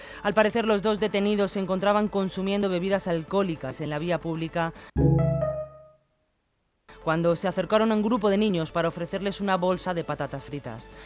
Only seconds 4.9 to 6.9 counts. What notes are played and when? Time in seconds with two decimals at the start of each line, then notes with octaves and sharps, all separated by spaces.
4.96 C#2 C#3 E3 G#5
5.19 E5
5.41 D#5